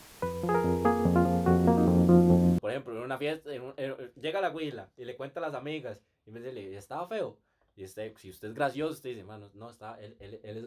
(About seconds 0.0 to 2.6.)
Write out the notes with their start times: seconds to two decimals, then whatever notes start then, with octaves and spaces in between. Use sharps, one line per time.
0.22 F2 B4
0.43 F3
0.49 G#4
0.55 A#4
0.64 F2
0.85 A#3 G#4
1.05 F2
1.16 F4
1.25 F3
1.46 F2 F#4
1.68 A#3
1.77 D#4
1.88 F2
2.09 F3
2.30 F2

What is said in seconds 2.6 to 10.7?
Por ejemplo, en una fiesta, en un- en- llega la huila y le cuenta a las amigas y me dice, estaba feo. Y usted, si usted es gracioso, usted dice, mano, no, está, él, él, él es